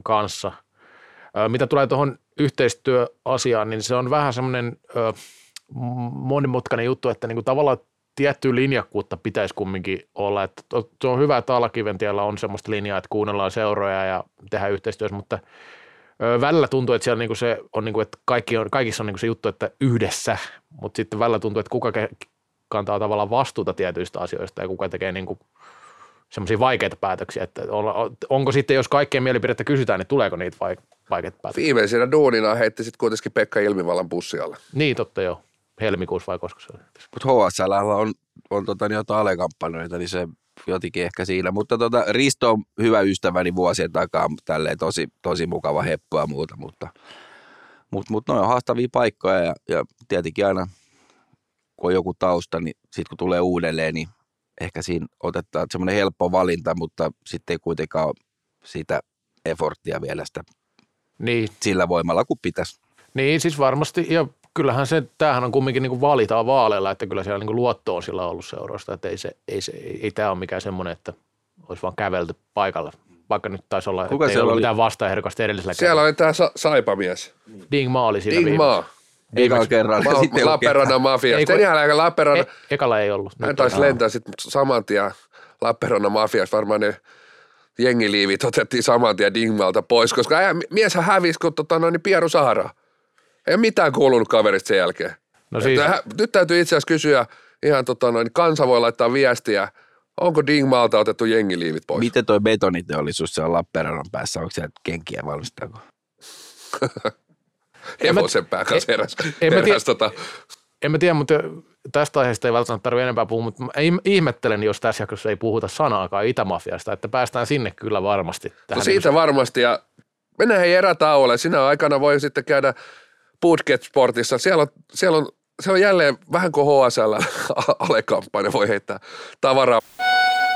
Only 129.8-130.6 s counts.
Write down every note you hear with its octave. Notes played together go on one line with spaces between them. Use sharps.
F#5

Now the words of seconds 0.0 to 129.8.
kanssa. Ö, mitä tulee tuohon yhteistyöasiaan, niin se on vähän semmoinen ö, monimutkainen juttu, että niinku tavallaan tiettyä linjakkuutta pitäisi kumminkin olla. Että se on hyvä, että Alakiventiellä on semmoista linjaa, että kuunnellaan seuroja ja tehdään yhteistyössä, mutta välillä tuntuu, että siellä niinku se on, niinku, että kaikki on, kaikissa on niinku se juttu, että yhdessä, mutta sitten välillä tuntuu, että kuka kantaa tavallaan vastuuta tietyistä asioista ja kuka tekee niinku semmoisia vaikeita päätöksiä, että on- onko sitten, jos kaikkien mielipidettä kysytään, niin tuleeko niitä vaik- vaikeita päätöksiä? Viimeisenä duunina heitti sitten kuitenkin Pekka Ilmivallan pussialle. Niin, totta joo. Helmikuussa vai koska se oli? Mutta HSL on, on tota, niin jotain alekampanjoita, niin se jotenkin ehkä siinä. Mutta tota, Risto on hyvä ystäväni vuosien takaa, tälleen tosi, tosi mukava heppu ja muuta, mutta mutta mut noin on haastavia paikkoja ja, ja tietenkin aina kun on joku tausta, niin sitten kun tulee uudelleen, niin ehkä siinä otetaan semmoinen helppo valinta, mutta sitten ei kuitenkaan ole sitä efforttia vielä sitä Niin, sillä voimalla kuin pitäisi. Niin siis varmasti, ja kyllähän se, tämähän on kumminkin niin kuin valitaan vaaleilla, että kyllä siellä niin kuin luotto on sillä ollut seuroista, että ei, se, ei, se, ei, ei tämä ole mikään semmoinen, että olisi vaan kävelty paikalle, vaikka nyt taisi olla, Kuka että ei ollut oli? mitään vastaehdokasta edellisellä Siellä oli tämä sa- saipamies. kerralla. Ding Ma oli siinä Ding viimeksi. Ma. Ekalla kerralla. Ma- Sitten Lappeenrannan mafia. Ei, kun- jälkeen Lappeenrannan, E- ekalla ei ollut. hän Nyt taisi lentää sitten saman tien Lappeenrannan mafias. Varmaan ne jengiliivit otettiin saman tien Dingmalta pois, koska ää, mieshän hävisi, kun tota, noin, niin Pieru Sahara. Ei mitään kuulunut kaverista sen jälkeen. No siis, Että nyt täytyy itse asiassa kysyä, ihan tota, noin, kansa voi laittaa viestiä, onko Dingmalta otettu jengiliivit pois? Miten toi betoniteollisuus siellä Lappeenrannan päässä, onko siellä kenkiä valmistako? Hevosen pää kanssa heräs, en tiedä- heräs tota, en mä tiedä, mutta tästä aiheesta ei välttämättä tarvitse enempää puhua, mutta ihmettelen, jos tässä jaksossa ei puhuta sanaakaan Itämafiasta, että päästään sinne kyllä varmasti. No Tähän siitä varmasti ja mennään hei erätauolle. Sinä aikana voi sitten käydä Bootget Sportissa. Siellä on, siellä on, siellä on jälleen vähän kuin HSL alekampanja, voi heittää tavaraa